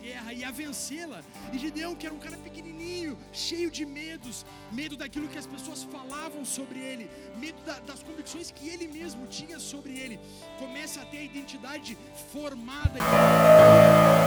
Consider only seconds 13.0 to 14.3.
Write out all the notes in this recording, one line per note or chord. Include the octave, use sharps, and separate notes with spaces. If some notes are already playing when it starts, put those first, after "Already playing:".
Already playing: A1 A2 E3 C#5
A1 D5
D#5
A2 E3
D5
C#5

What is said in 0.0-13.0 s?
guerra e a vencê-la. E Gideão, que era um cara pequenininho, cheio de medos, medo daquilo que as pessoas falavam sobre ele, medo da, das convicções que ele mesmo tinha sobre ele, começa a ter a identidade formada